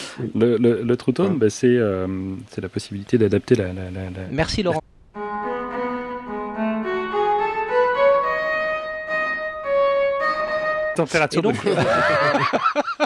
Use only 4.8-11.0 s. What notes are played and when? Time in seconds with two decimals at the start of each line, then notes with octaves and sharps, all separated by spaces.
5.15 G#3
5.43 B3
5.71 B3
6.27 G#3
6.55 A3
6.84 F#4
7.12 G#4
7.40 A4
7.68 B4
7.95 C#5
8.24 D#5
9.08 D#5
9.64 C#5
10.21 D#5
10.48 D#5